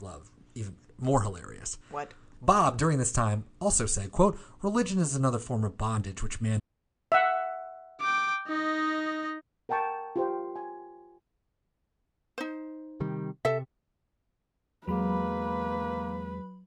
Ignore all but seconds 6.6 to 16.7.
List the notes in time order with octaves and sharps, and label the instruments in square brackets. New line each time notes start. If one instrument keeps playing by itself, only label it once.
[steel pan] E5 F#5
[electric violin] G5 D6
D#4 D#5
[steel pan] A#4 F#5 G5 A5 C#6
F4 G4 C5 G5
G#5
[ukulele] D#4 C5
[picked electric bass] C3 D#3 G3
[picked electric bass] C3 [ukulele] A4 E5
[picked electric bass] E2 G#3 [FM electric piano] F#3 B5 [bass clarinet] A#3 [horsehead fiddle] B4